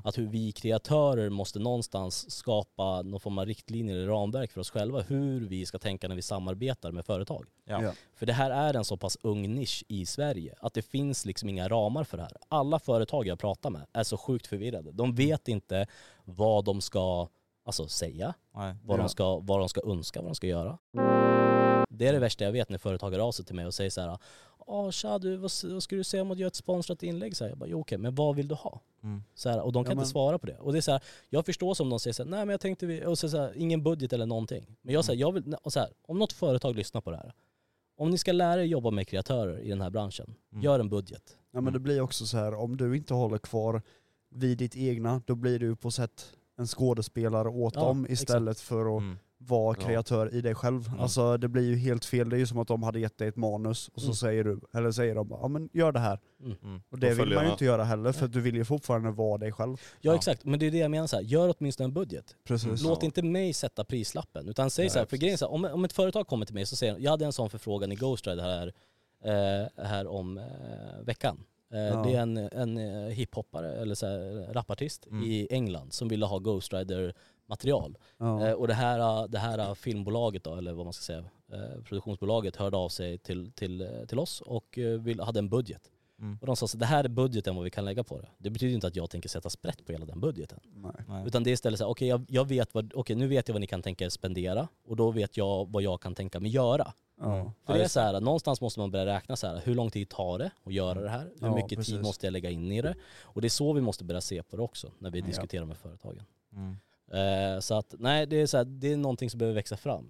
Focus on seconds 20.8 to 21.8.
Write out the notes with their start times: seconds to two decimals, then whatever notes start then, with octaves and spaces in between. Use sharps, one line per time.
20.94 A#2 G3 C4